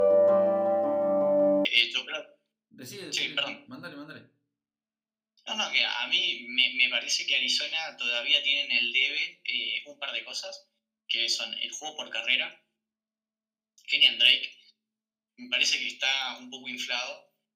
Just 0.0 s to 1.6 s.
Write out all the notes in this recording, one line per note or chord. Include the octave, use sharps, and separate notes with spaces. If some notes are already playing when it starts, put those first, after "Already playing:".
Already playing: G3 B4 D5
A2
G3 C5 E5
A2
G3
D3
G3
D3
G3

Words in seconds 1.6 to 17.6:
Eh, yo creo... Decide, decide. Sí, perdón. Mándale, mándale. No, no, que a mí me, me, parece que Arizona todavía tienen el debe eh, un par de cosas, que son el juego por carrera, Kenyan Drake, me parece que está un poco inflado,